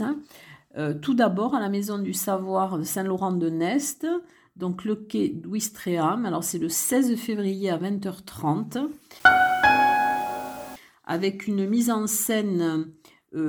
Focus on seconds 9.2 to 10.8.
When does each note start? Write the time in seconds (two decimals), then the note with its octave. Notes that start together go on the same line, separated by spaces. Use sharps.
9.25 F#5 F#6
9.63 G#5 G#6